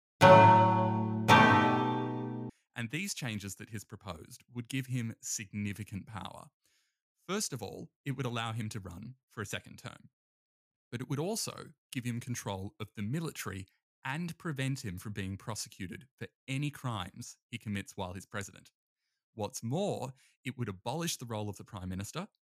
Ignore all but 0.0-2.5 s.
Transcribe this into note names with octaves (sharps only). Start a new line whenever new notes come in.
A2 F#3 A3
B2 A3 D#4 G4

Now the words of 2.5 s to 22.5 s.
And these changes that he's proposed would give him significant power. First of all, it would allow him to run for a second term but it would also give him control of the military and prevent him from being prosecuted for any crimes he commits while he's president. What's more, it would abolish the role of the Prime Minister